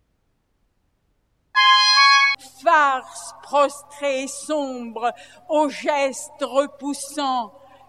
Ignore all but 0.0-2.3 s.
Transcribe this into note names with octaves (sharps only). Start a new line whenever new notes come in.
G#5 C6
C#6